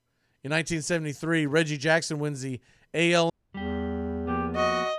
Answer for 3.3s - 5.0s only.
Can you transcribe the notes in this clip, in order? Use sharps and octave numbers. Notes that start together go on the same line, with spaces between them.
E2 G3 G4
F3 A#3 B3 G4
F#4 D#5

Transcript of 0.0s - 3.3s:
in 1973, Reggie Jackson wins the AL